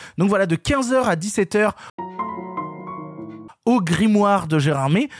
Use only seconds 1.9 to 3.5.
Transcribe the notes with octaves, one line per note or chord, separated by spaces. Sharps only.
F#3 A#5
A3 C6
B5
F#3
D#3 C6
F#3
C#6
D#3
A2